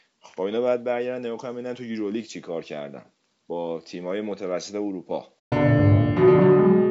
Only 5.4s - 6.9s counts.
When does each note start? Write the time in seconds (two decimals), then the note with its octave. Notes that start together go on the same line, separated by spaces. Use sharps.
5.52 B2 D3
5.66 A#2
5.79 G#2
5.92 A#2
6.16 B2 F3
6.28 D3
6.39 B2 F#3
6.59 G#3